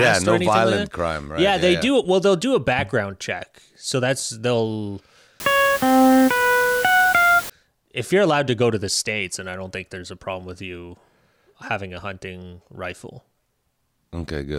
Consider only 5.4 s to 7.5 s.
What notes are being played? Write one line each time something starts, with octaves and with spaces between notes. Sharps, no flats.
C#5
C4
B4
F#5
F5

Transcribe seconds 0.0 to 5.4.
Yeah, or no anything like violent that. crime, right? Yeah, Yeah, they yeah. do. Well, they'll do a background check. So that's they'll.